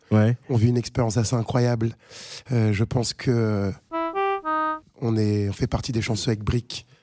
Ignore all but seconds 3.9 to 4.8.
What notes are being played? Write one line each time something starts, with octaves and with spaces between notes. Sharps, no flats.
E4
G4
D#4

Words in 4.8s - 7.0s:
on, est, on fait partie des chanceux avec Brick